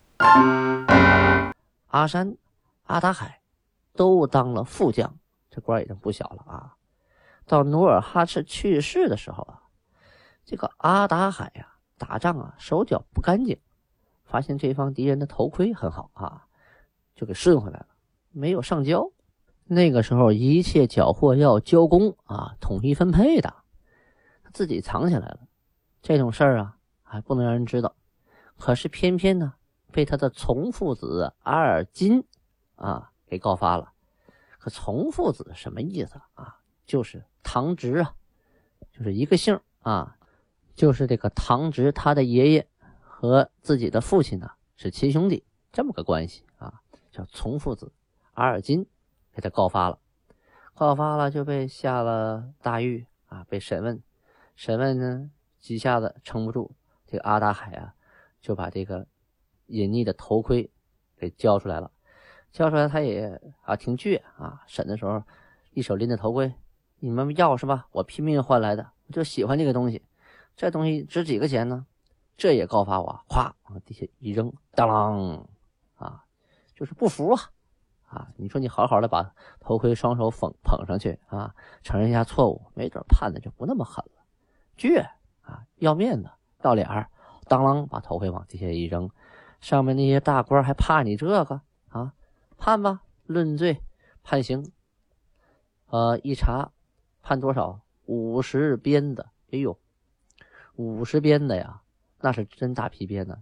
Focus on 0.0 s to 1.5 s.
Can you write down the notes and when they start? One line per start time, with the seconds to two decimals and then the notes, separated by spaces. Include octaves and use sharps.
0.20 A5 C6 F6
0.35 C3
0.88 F#1 C2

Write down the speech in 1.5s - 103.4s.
阿山、阿达海都当了副将，这官已经不小了啊。到努尔哈赤去世的时候啊，这个阿达海呀，打仗啊手脚不干净，发现这方敌人的头盔很好啊，就给顺回来了，没有上交。那个时候一切缴获要交公啊，统一分配的，他自己藏起来了。这种事儿啊，还不能让人知道。可是偏偏呢。被他的从父子阿尔金啊给告发了。可从父子什么意思啊？就是堂侄啊，就是一个姓啊，就是这个堂侄他的爷爷和自己的父亲呢是亲兄弟，这么个关系啊，叫从父子阿尔金被他告发了，告发了就被下了大狱啊，被审问，审问呢几下子撑不住，这个阿达海啊就把这个。隐匿的头盔给交出来了，交出来他也啊挺倔啊。审的时候一手拎着头盔，你们要是吧？我拼命换来的，我就喜欢这个东西。这东西值几个钱呢？这也告发我，咵往地下一扔，当啷啊，就是不服啊啊！你说你好好的把头盔双手捧捧上去啊，承认一下错误，没准判的就不那么狠了。倔啊，要面子要脸儿，当啷把头盔往地下一扔。上面那些大官还怕你这个啊？判吧，论罪判刑。呃，一查判多少？五十鞭子。哎呦，五十鞭的呀，那是真大皮鞭呢。